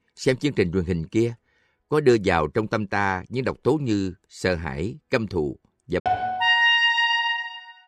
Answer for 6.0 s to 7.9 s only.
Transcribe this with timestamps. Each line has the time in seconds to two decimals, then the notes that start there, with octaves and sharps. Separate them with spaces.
6.06 F#5
6.40 A#5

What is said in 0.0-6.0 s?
xem chương trình truyền hình kia có đưa vào trong tâm ta những độc tố như sợ hãi, căm thù và